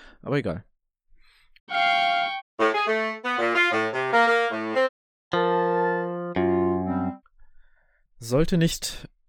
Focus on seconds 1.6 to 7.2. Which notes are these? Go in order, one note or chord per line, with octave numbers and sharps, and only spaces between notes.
F5 G5 C#6
A2
G#4
A3
B3
A#2
F4
A2
C3
A#3
A#3
A2
C4
F3 A#4 A5
F#2 F4
G3 C4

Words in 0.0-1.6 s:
Aber egal.